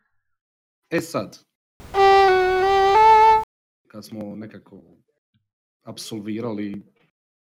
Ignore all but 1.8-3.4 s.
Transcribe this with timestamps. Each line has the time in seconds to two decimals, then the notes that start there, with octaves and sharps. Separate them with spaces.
1.95 G4
2.28 F#4
2.62 G4
2.95 A4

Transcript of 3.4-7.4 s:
kad smo nekako apsolvirali